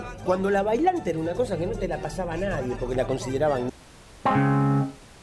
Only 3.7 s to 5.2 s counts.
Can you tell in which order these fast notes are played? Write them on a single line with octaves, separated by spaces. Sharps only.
C4 G#3 C#3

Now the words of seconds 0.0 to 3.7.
Cuando la bailante era una cosa que no te la pasaba nadie, porque la consideraban